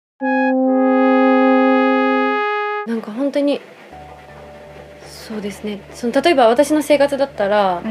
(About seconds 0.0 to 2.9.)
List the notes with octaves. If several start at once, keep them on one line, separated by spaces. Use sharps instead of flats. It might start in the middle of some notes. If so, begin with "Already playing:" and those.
C4 G#5
G#4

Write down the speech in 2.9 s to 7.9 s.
なんか本当にそうですね。その例えば私の生活だったらうん。